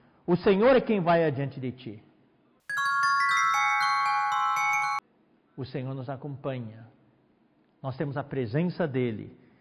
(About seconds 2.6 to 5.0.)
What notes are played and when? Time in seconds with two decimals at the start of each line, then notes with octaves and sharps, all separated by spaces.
2.70 G#6
2.77 C#6 F6
2.85 G#6
3.03 C#6 A6
3.20 B6
3.29 E6 G6
3.37 C7
3.54 G#5 C#7
3.81 C#6 F#6
4.06 G#5
4.32 C6 E6
4.56 G#5 C#7
4.73 D7
4.82 C#6 F#6